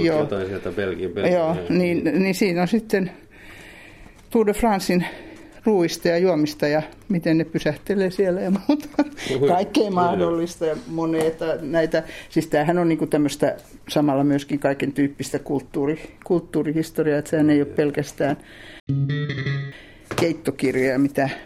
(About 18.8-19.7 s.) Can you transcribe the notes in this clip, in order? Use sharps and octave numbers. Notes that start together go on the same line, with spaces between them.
C#3
D3
C#3
C3
C#3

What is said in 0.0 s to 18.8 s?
Joo. Sieltä Belgian, Belgian, joo, niin, niin siinä on sitten Tour de Francein ruuista ja juomista ja miten ne pysähtelee siellä ja muuta. Kaikkea mahdollista ja moneita näitä. Siis tämähän on niinku tämmöistä samalla myöskin kaiken tyyppistä kulttuuri, kulttuurihistoriaa, että sehän ei ole pelkästään